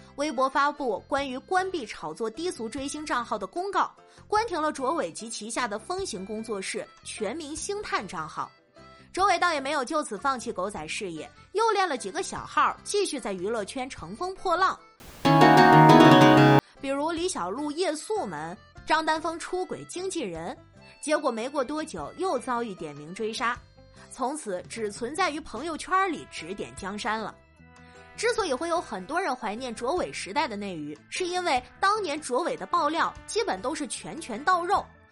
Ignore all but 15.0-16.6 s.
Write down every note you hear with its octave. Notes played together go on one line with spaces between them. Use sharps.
D#3 C#4 E4
A#3 D#4 F#4
A#3 D#4 F#4
D#3
B3 E4 G#4
C#3 D#4 F#4
C#4
G#3 D#4
C#3